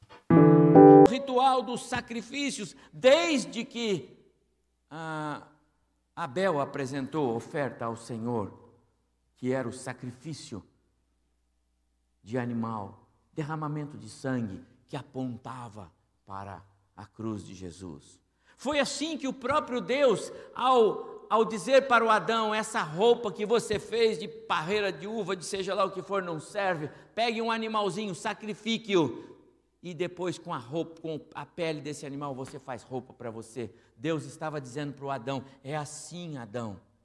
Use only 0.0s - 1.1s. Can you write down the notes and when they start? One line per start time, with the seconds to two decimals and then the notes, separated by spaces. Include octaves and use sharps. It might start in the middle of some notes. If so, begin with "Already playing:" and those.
0.30 E3
0.37 D3
0.75 D3 D4 G4 B4 G5